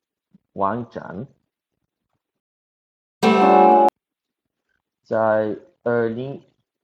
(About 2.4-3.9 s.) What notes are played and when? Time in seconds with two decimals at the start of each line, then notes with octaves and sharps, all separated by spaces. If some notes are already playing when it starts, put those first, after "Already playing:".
3.23 G3 A3 C4 F#5
3.41 C#4 D4 F4
3.72 F#5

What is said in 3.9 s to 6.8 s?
在二零